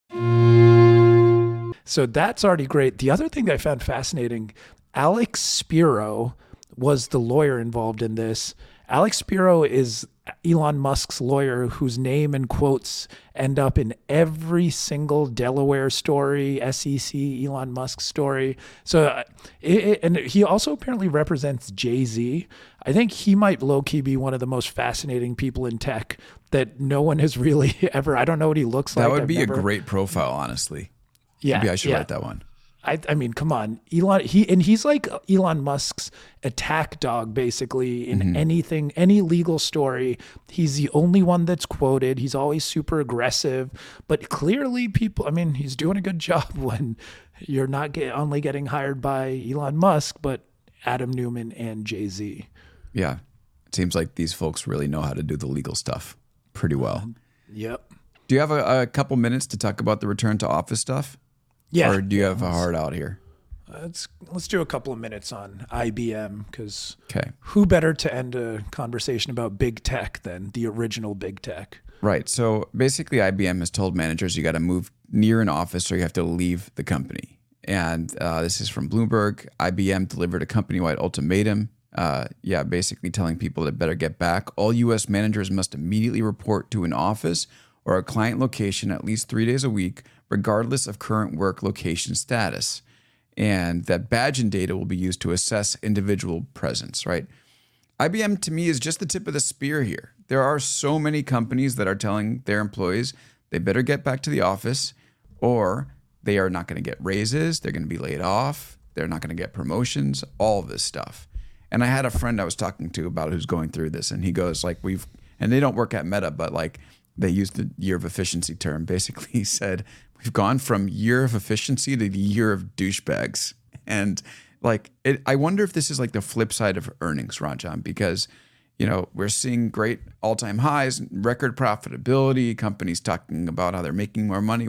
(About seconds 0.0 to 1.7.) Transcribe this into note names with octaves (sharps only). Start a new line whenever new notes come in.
A#2 F4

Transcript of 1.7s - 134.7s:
So that's already great. The other thing I found fascinating Alex Spiro was the lawyer involved in this. Alex Spiro is Elon Musk's lawyer whose name and quotes end up in every single Delaware story, SEC, Elon Musk story. So, uh, it, it- and he also apparently represents Jay Z. I think he might low key be one of the most fascinating people in tech that no one has really ever. I don't know what he looks like. That would I've be never- a great profile, honestly. Yeah, Maybe I should yeah. write that one. I, I mean, come on, Elon. He and he's like Elon Musk's attack dog, basically in Mm-hmm. anything, any legal story. He's the only one that's quoted. He's always super aggressive, but clearly, people. I mean, he's doing a good job when you're not get, only getting hired by Elon Musk, but Adam Neumann and Jay Z. Yeah. It seems like these folks really know how to do the legal stuff pretty well. Yep. Do you have a, a couple minutes to talk about the return to office stuff? Yeah. Or do you have a hard out here? let's let's do a couple of minutes on IBM because Okay. who better to end a conversation about big tech than the original big tech? Right. So basically, IBM has told managers you got to move near an office or you have to leave the company. And uh, this is from Bloomberg. IBM delivered a company wide ultimatum. Uh, yeah, basically telling people to better get back. All U.S. managers must immediately report to an office or a client location at least three days a week, regardless of current work location status. And that badge and data will be used to assess individual presence, right? IBM to me is just the tip of the spear here. There are so many companies that are telling their employees they better get back to the office or they are not going to get raises, they're going to be laid off, they're not going to get promotions, all this stuff. And I had a friend I was talking to about who's going through this and he goes like we've and they don't work at Meta but like they use the year of efficiency term. Basically he said we've gone from year of efficiency to the year of douchebags. And like it, I wonder if this is like the flip side of earnings, Ranjan, because you know we're seeing great all-time highs, record profitability, companies talking about how they're making more money